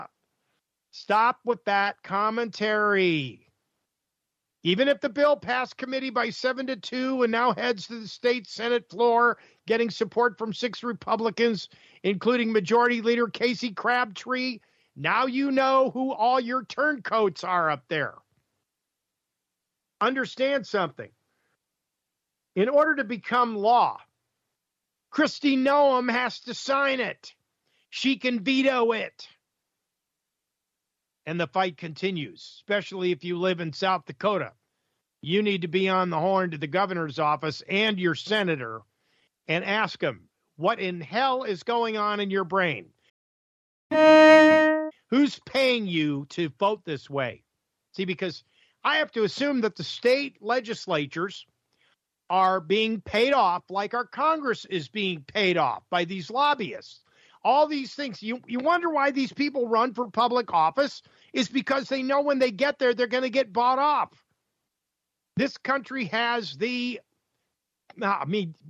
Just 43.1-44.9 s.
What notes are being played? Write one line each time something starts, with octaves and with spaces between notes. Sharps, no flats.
D#4